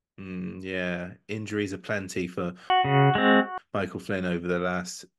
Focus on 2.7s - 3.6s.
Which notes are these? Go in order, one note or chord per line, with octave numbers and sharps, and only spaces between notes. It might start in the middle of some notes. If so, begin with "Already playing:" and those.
Already playing: F#4
C#3
G#3 C4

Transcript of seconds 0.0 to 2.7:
Mm, yeah, injuries are plenty for